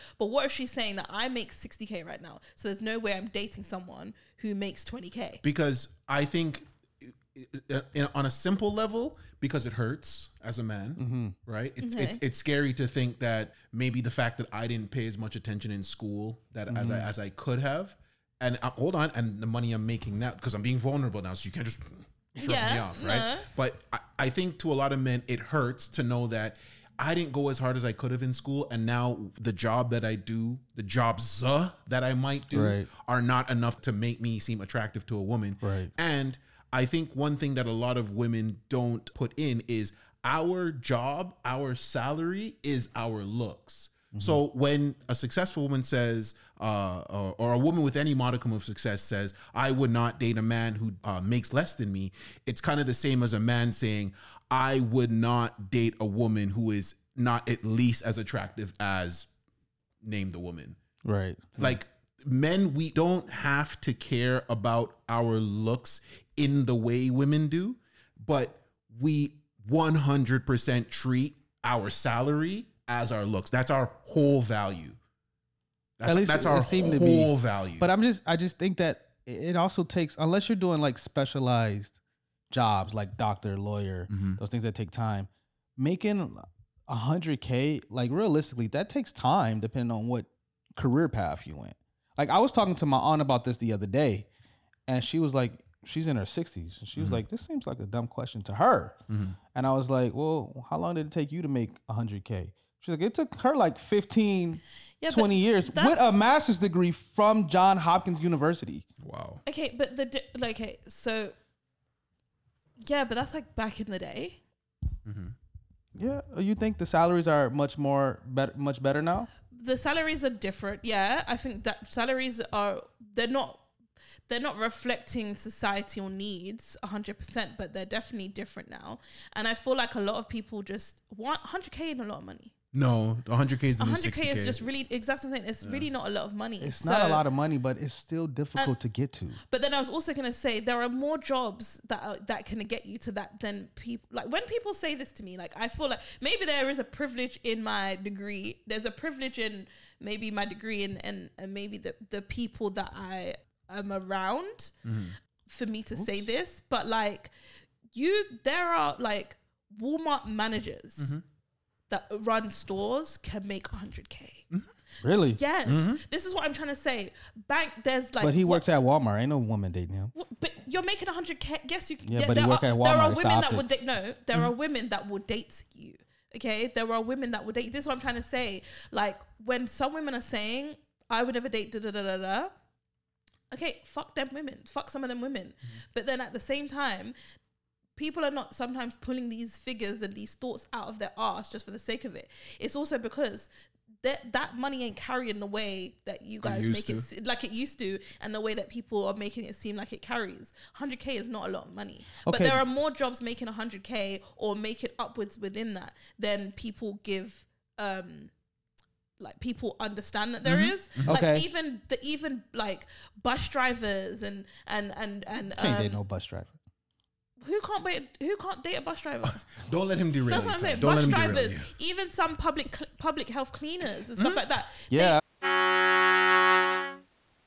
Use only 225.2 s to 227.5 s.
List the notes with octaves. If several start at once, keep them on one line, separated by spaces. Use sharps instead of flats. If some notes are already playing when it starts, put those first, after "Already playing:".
F#3 C#4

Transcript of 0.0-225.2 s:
But what if she's saying that I make 60k right now? So there's no way I'm dating someone who makes 20k. because I think uh, in, on a simple level, because it hurts as a man, right? It's, Okay. it's it's scary to think that maybe the fact that I didn't pay as much attention in school that as I as I could have, and uh, hold on, and the money I'm making now because I'm being vulnerable now, so you can't just shrug me off, right? no. But I, I think to a lot of men, it hurts to know that. I didn't go as hard as I could have in school, and now the job that I do, the jobs uh, that I might do, Right. are not enough to make me seem attractive to a woman. Right. And I think one thing that a lot of women don't put in is our job, our salary is our looks. So when a successful woman says, uh, or, or a woman with any modicum of success says, I would not date a man who uh, makes less than me, it's kind of the same as a man saying, I would not date a woman who is not at least as attractive as name the woman. Right. Like men we don't have to care about our looks in the way women do but we 100% treat our salary as our looks. That's our whole value. That's, At least that's our seemed to be. whole value. But i'm just i just think that it also takes unless you're doing like specialized jobs like doctor lawyer Mhm. those things that take time. Making a 100k like realistically that takes time depending on what career path you went. Like i was talking to my aunt about this the other day and she was like she's in her 60s and she was like this seems like a dumb question to her. Mhm. and i was like well how long did it take you to make a 100k she's like it took her like 15 Yeah, 20 years with a master's degree from john hopkins university. Wow. Okay, but the like, okay, so yeah, but that's like back in the day. Mm-hmm. yeah uh, you think the salaries are much more better much better now The salaries are different. Yeah, I think that salaries are they're not they're not reflecting societal needs 100%, but they're definitely different now. And I feel like a lot of people just want 100k ain't a lot of money. No 100k is the 100k 60k is just really exactly something. It's really not a lot of money. it's not a lot of money but it's still difficult to get to But then I was also going to say there are more jobs that are, that can get you to that than people. Like when people say this to me, like I feel like maybe there is a privilege in my degree. There's a privilege in maybe my degree and and, and maybe the the people that I am around mm-hmm. for me to say this. But like you, there are like Walmart managers. Mm-hmm. That run stores can make 100k. Mm-hmm. really Yes, mm-hmm. this is what I'm trying to say. Bank, there's like, but he works at walmart ain't no woman dating him But you're making 100k. Yes, you. Yeah, but he there work are, at There Walmart, are it's the women that would optics. date. No, there mm-hmm. are women that would date you. Okay, there are women that would date. This is what I'm trying to say. Like when some women are saying, "I would never date," da da da da da. Okay, fuck them women. Fuck some of them women. But then at the same time, people are not sometimes pulling these figures and these thoughts out of their ass just for the sake of it. It's also because that that money ain't carrying the way that you guys make it to. se- like it used to, and the way that people are making it seem like it carries. 100k is not a lot of money, but there are more jobs making 100k or make it upwards within that than people give. um like people understand that there is like Okay. even the even like bus drivers and and and and Can't um, date no bus driver. Who can't wait who can't date a bus driver Don't let him derail. that's what I'm saying. Don't Bus let him derail drivers, even some public public health cleaners and stuff like that. Yeah.